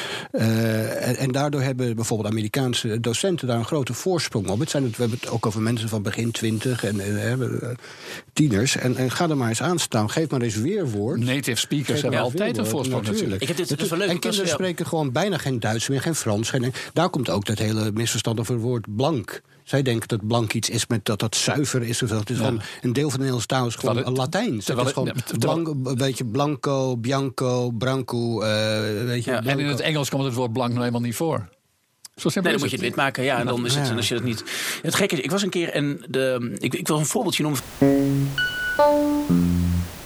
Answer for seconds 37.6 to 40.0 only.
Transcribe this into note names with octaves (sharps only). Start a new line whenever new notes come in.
C#3
F#6
D4
F2